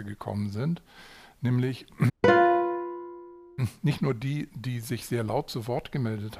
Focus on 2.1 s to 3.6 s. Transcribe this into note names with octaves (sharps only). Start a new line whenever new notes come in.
F4 B4